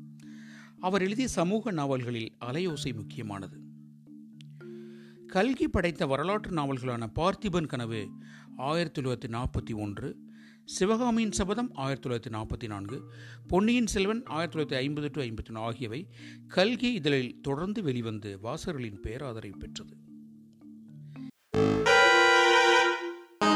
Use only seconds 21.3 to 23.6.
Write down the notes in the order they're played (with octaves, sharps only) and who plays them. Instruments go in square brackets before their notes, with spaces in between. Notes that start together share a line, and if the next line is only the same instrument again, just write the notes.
[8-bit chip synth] G#1 [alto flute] A4
[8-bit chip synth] A#4 B4 G5 [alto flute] C#5
[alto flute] F4
[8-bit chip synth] G#3 D#4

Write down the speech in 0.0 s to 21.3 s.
அவர் எழுதிய சமூக நாவல்களில் அலையோசை முக்கியமானது. கல்கி படைத்த வரலாற்று நாவல்களான பார்த்திபன் கனவு ஆயிரத்தி தொள்ளாயிரத்தி நாற்பத்தி ஒன்று சிவகாமியின் சபதம் ஆயிரத்தி தொள்ளாயிரத்தி நாற்பத்தி நான்கு பொன்னியின் செல்வன் ஆயிரத்தி தொள்ளாயிரத்தி ஐம்பது டு ஐம்பத்தி ஒன்று ஆகியவை கல்கி இதழில் தொடர்ந்து வெளிவந்து வாசகர்களின் பேராதரவு பெற்றது.